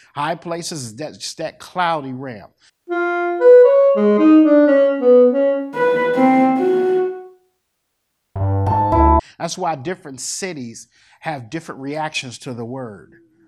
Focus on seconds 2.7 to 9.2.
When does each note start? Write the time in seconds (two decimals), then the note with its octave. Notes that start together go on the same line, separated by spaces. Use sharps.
2.90 F4
3.40 B4
3.64 C#5
3.96 G#3
4.18 D#4
4.43 D4
4.67 C#4
5.01 B3
5.32 C#4
5.75 B4
6.15 C4
6.57 F#4
8.36 G2
8.66 G#2 A5
8.92 D2 E4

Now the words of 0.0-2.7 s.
High places is that, just that cloudy realm.